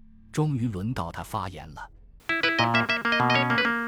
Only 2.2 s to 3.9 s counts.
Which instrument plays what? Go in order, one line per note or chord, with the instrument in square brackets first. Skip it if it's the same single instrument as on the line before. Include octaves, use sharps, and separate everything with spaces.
[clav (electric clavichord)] E4
E4 B4
A#2 D#5
A#3 E5
A#3 E5
A#3
D#5
B2
D#5
C#4 C#5
A#3
B4
A#3